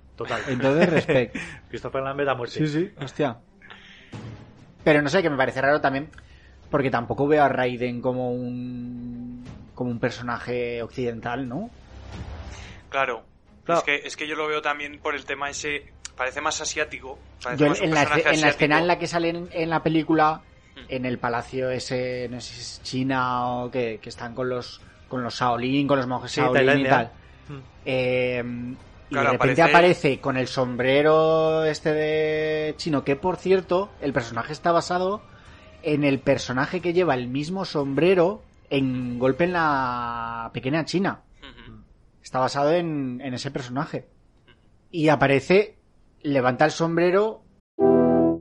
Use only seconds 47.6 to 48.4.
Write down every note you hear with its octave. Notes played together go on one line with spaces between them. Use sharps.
E2 B2 B3 E4 G4